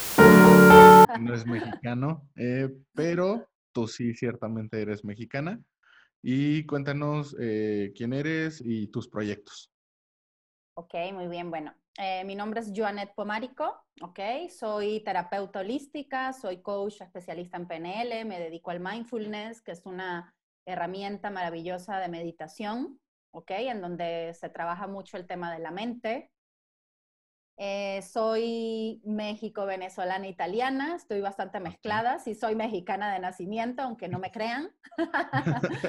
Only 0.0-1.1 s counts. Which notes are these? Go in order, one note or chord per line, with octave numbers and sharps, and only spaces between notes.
D3 F#3 A3 A#4
A#4
A4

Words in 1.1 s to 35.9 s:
no es mexicano, eh, pero tú sí ciertamente eres mexicana. Y cuéntanos eh, quién eres y tus proyectos. Ok, muy bien. Bueno, eh, mi nombre es Joanet Pomarico, ok. Soy terapeuta holística, soy coach especialista en PNL, me dedico al mindfulness, que es una herramienta maravillosa de meditación, ok, en donde se trabaja mucho el tema de la mente. Eh, soy México-venezolana italiana, estoy bastante mezclada, sí soy mexicana de nacimiento, aunque no me crean.